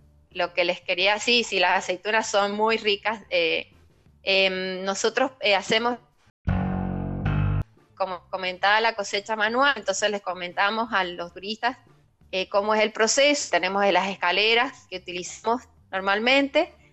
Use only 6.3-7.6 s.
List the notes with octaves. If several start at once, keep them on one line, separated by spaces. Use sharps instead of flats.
F#1 F#2
G1 G2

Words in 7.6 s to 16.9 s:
como comentaba, la cosecha manual, entonces les comentamos a los turistas eh, cómo es el proceso. Tenemos las escaleras que utilizamos normalmente